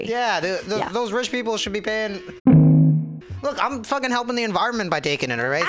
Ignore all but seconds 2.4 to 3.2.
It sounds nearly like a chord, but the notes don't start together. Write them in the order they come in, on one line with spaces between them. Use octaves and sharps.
C4 A#3 D#3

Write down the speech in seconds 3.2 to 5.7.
Look, I'm fucking helping the environment by taking it, all right?